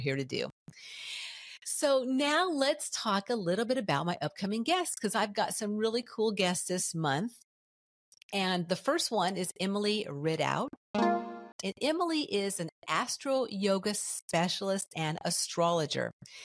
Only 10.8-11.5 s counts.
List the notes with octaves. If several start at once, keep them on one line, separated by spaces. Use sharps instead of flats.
G#3 A#3 F4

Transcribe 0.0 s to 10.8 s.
here to do. So now let's talk a little bit about my upcoming guests because I've got some really cool guests this month. And the first one is Emily Ridout.